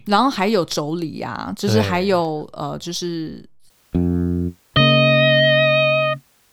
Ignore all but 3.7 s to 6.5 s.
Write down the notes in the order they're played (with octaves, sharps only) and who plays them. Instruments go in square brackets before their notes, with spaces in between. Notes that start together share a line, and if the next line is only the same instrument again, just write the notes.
[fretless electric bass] F2
[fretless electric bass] C#3 A#3 [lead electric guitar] D#5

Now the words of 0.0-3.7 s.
然后还有妯娌啊，就是还有呃，就是